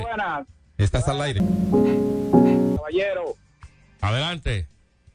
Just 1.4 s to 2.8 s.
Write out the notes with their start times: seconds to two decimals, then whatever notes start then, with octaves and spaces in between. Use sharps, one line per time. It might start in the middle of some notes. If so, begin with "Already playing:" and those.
Already playing: G#1 F#2 F3
1.72 B2 G#3 C#4 G#4
2.33 B2 F#3 C#4 G#4